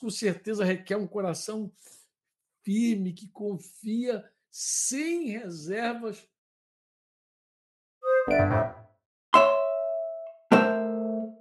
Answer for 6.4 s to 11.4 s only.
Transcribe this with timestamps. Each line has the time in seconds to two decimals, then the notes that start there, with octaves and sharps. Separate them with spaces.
8.03 C5 D#6
8.27 G1 B4 D5 E5 D7
8.39 G2
8.50 F2 A2 E5
9.34 C#5 E5 C6
10.52 A3 A#4 C5 E5